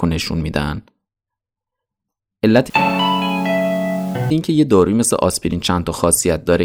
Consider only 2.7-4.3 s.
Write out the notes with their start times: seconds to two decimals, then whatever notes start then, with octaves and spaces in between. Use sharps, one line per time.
2.75 C#2 C#3 F#3 A3 A5
2.99 B5
3.22 G#5
3.45 E5
4.15 B2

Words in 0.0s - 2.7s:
رو نشون میدن؟ علت